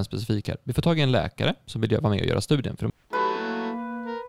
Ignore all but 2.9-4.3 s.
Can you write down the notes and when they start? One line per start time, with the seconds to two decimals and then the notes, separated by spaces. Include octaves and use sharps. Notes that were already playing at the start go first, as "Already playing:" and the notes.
3.13 F#3 A3 E4 G4 B4
3.39 A#3
4.06 A#4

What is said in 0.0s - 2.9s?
en specifik här. Vi får tag i en läkare som vill vara med och göra studien, för du